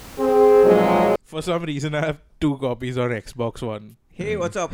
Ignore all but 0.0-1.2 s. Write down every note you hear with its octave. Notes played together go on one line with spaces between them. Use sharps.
C4 G#4
B1 A#2 F3 F#3 G#3